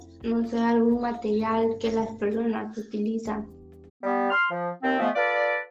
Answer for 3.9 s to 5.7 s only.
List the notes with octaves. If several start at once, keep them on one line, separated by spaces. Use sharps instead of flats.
G3 B3
C6 F6
F3
D#2 C4
F3 G#3 A3 B3
F4 A4 B4 D5